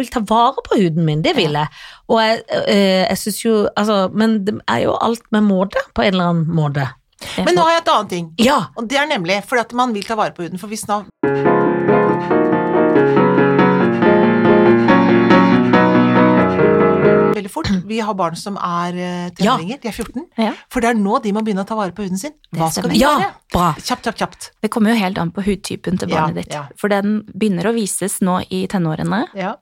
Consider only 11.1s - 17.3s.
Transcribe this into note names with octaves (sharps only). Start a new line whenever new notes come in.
C#3
F3 G#3 B3 F4
C#3
F3 G#3 B3 F4
F3
A#3 D#4 F#4
F3
A#3 D#4 F#4
C#3
F#3 B3
C#3
F#3 B3
A#2
F3 G#3
A#2
F3 G#3
A#2
F#3 C#4
A#2
F#3 C#4
B2
F#3 B3 D#4
B2
F#3 B3 D#4
F#2
D#3 G#3
F#2
D#3 G#3